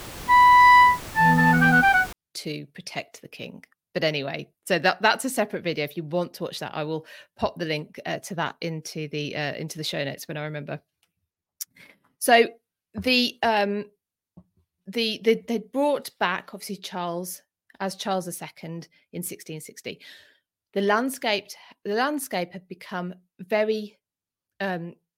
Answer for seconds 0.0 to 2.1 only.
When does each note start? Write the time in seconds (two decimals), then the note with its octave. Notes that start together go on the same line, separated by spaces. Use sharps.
0.28 B5
1.16 E3 B3 A5
1.38 A5
1.53 F#5
1.60 G5
1.72 F#5
1.83 G5
1.93 F#5